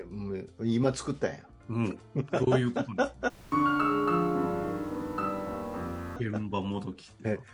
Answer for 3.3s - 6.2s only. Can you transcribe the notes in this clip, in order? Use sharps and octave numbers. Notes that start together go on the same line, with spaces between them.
D3 C#6
F6
G#3 E6
F3 E6
G2
D#3
B3
G3 E6
D#2
F2